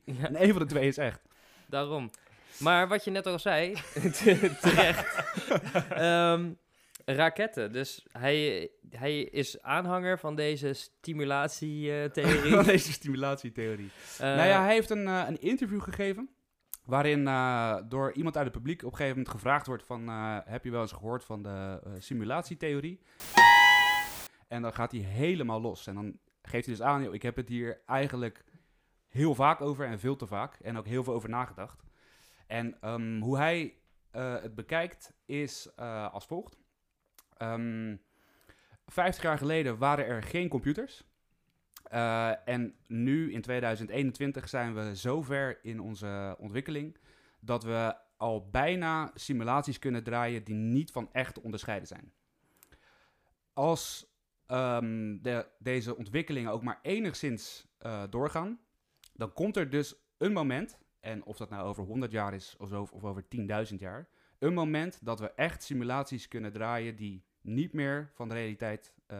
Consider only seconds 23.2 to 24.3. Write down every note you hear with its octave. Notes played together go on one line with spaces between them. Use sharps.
G#5 A#5 B5